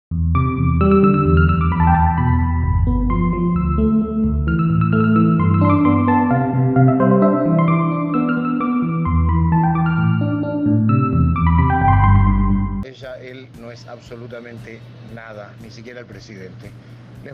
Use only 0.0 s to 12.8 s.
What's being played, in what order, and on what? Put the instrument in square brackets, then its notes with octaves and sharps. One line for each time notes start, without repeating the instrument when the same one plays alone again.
[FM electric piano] E2
C3 D6
E2
G3 E6
E6
D3 E6
E6
E2
F6
E2 E6
D6
E2 B5
A5
G5
E2 A5
B2 B5
E2
G1
B3
F3 C6
F3
D2 E6
A3
A3
D2
E3 F6
E6
A2
E6
A3 F6
E6
F6
E3 E6
G2 C6
E6
D4 C6
D6
B3 C6
B3 A5
C3 F5
C3
C3 F5
E5
G3 C5
C5
D4 E5
E3
C6
E3 D6
D4
B3 E6
F6
B3
E6
B3 D6
E3
E2 C6
E3 B5
E3 A5
G5
E3 D6
F6
A2
D4
D4
A2
C3 E6
E2
E2 D6
B5
C3 B5
G5
G1 G5
C6
B5
G2 C6
C6
G2
G2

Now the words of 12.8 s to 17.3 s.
ella él no es absolutamente nada, ni siquiera el presidente. Les